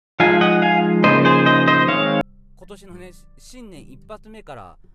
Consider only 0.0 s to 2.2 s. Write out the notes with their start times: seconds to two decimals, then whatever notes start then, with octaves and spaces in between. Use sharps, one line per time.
0.20 F3 G#3 D#4 F5 G#5
0.41 D#5 F#5
0.62 F5 G#5
1.04 C#3 F3 A#3 D#4 C5 D#5
1.25 G#4 C5
1.46 C5 D#5
1.68 C5 D#5
1.88 D#3 G#3 C4 C#5 F5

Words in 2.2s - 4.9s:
今年のね新年一発目から